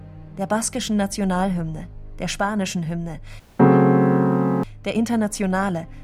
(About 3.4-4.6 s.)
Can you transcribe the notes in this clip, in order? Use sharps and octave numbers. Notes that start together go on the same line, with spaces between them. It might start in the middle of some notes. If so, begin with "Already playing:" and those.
C#3 F#3 A3 C4